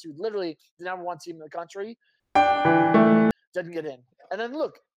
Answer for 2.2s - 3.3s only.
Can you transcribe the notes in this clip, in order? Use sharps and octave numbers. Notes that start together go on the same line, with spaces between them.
D4 G5
E3
A3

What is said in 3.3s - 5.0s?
didn't get in. And then look,